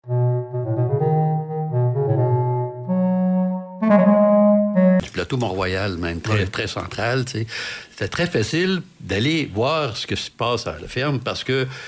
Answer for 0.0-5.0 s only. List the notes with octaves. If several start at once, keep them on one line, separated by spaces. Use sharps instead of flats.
B2
B2
A2
B2
C#3
D#3
D#3
B2
C#3
A2
B2
F#3
A3
G#3
F#3
G#3
F#3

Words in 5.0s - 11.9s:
du plateau Mont-Royal, même très, très central, tu sais. C'était très facile d'aller voir ce que se passe à la ferme parce que